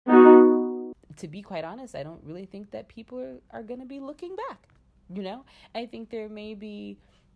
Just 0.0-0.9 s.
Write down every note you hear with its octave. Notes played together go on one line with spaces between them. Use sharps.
B3 D#4 F#4